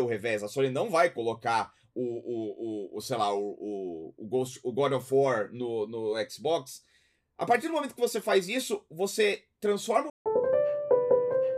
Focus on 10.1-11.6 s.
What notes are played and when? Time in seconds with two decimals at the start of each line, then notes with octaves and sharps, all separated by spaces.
10.26 A4
10.35 B4
10.43 C5
10.53 D5
10.91 B4
11.11 B4
11.31 C5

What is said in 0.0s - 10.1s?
o revés, a Sony não vai colocar o, o, o, o sei lá, o, o, Ghost, o God of War no, no Xbox, a partir do momento que você faz isso, você transforma